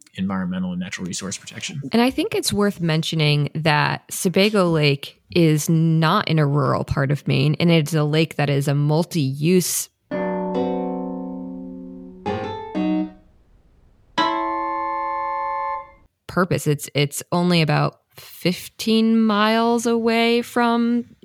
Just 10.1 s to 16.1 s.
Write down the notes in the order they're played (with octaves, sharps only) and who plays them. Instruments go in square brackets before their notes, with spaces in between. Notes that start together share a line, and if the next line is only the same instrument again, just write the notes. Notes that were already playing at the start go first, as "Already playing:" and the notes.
[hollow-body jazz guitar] F#3 D4
[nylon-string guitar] C4 F#4 B4
[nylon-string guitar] A2 F3 A#3 [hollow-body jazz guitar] G#4
[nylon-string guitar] A4
[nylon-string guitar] F#3 [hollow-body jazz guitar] D#4
[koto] E4 [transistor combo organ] C#5 A5 C6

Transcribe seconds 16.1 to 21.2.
purpose. It's it's only about 15 miles away from